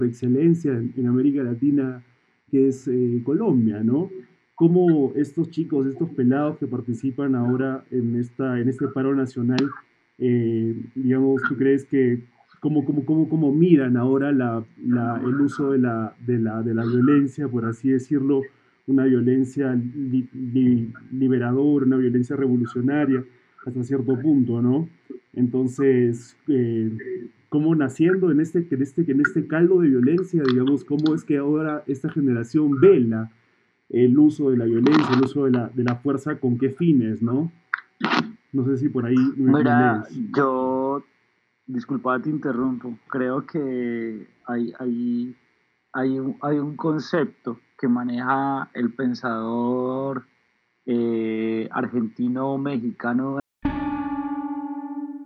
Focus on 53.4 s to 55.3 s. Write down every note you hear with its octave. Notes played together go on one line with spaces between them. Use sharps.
C#4 D4